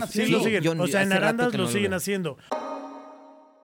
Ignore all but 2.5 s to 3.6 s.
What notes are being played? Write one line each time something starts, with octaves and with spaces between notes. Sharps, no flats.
C#4 D#4